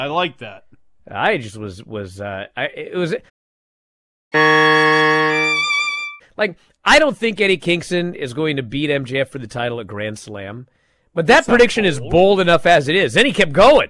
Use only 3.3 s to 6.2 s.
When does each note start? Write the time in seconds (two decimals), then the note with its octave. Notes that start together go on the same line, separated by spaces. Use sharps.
4.34 D#3 C#6 G#6
5.32 D6